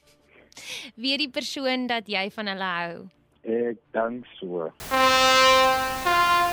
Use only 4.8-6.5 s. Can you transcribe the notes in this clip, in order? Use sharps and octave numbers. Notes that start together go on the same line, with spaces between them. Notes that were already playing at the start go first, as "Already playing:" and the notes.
C4
F4